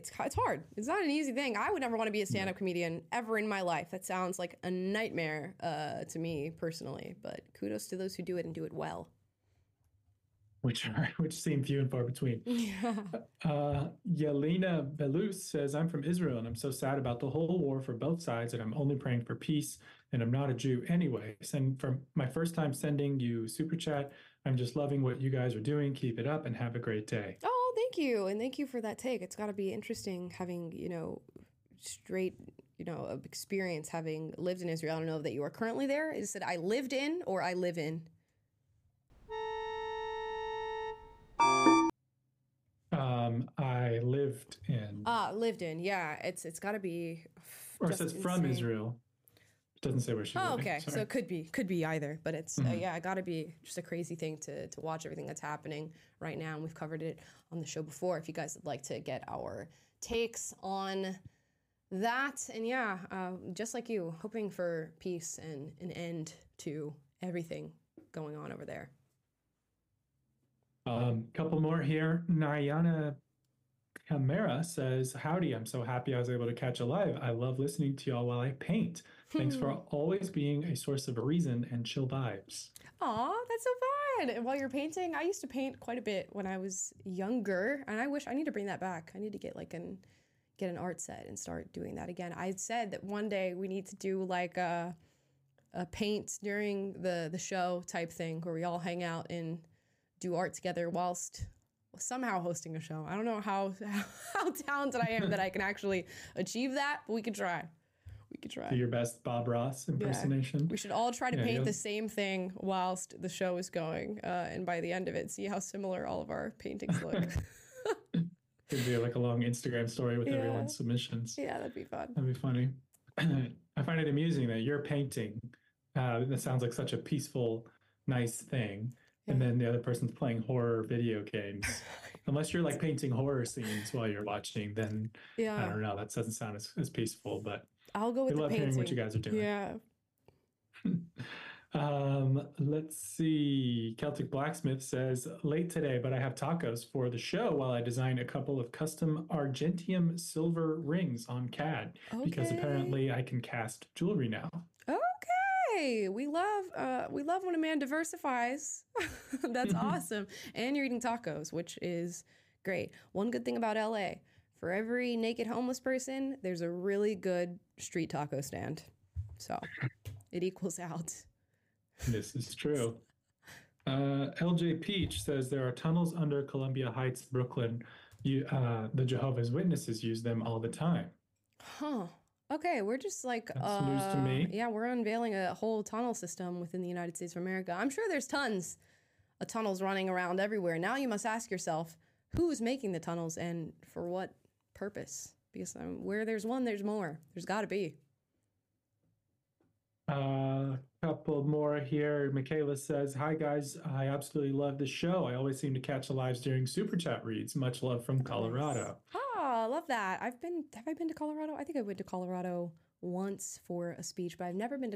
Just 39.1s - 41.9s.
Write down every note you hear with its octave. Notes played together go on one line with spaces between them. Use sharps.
A4 A#5
C3 F4 G#5 A#5 D6
E4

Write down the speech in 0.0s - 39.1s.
It's it's hard. It's not an easy thing. I would never want to be a stand-up yeah. comedian ever in my life. That sounds like a nightmare uh, to me personally. But kudos to those who do it and do it well which are which seem few and far between. Yeah. Uh, Yelena Belus says, "I'm from Israel, and I'm so sad about the whole war for both sides, and I'm only praying for peace. And I'm not a Jew anyways. And for my first time sending you super chat, I'm just loving what you guys are doing. Keep it up, and have a great day." Oh, thank you, and thank you for that take. It's got to be interesting having you know straight you know experience having lived in Israel. I don't know that you are currently there. Is it I lived in or I live in?